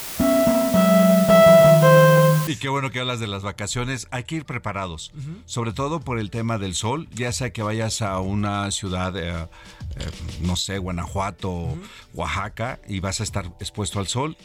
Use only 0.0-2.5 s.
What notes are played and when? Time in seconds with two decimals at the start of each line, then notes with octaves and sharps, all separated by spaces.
0.20 B3 C#4 E5
0.47 A#3 C4
0.74 F#3 G#3 E5
1.28 F3 G3 E5
1.46 E3 F#3
1.64 D#3 F3
1.82 C5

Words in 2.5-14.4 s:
Y qué bueno que hablas de las vacaciones. Hay que ir preparados, sobre todo por el tema del sol, ya sea que vayas a una ciudad, eh, eh, no sé, Guanajuato, Oaxaca, y vas a estar expuesto al sol.